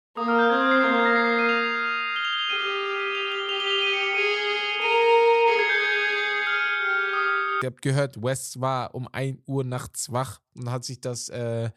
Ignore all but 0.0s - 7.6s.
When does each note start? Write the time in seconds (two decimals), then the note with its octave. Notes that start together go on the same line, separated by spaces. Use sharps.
0.16 A#3 D#6
0.28 F6
0.39 G6
0.50 C4 G#6
0.61 G#6
0.71 C7
0.82 A#3 C7
0.94 G#6
1.06 A#6
1.16 C7
1.27 C7
1.39 D#7
1.49 F7
2.16 G7
2.25 F7
2.33 G7
2.49 G4 D#7
3.15 F7
3.32 G7
3.49 G4 F7
3.60 G7
3.71 F7
3.82 D#7
3.93 C#7
4.03 F7
4.15 G#4 D#7
4.31 F7
4.81 A#4 D#7
4.92 F7
5.48 G#4 C#7
5.59 G#6
5.69 G6
5.80 G#6
5.89 G6
6.47 F6
6.81 G4
7.13 D#6